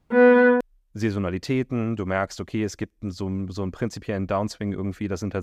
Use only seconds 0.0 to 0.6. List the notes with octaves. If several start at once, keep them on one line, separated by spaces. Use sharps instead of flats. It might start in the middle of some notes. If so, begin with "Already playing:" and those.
B3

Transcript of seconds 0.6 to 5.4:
Saisonalitäten, du merkst, okay, es gibt so, so einen prinzipiellen Downswing irgendwie, das sind halt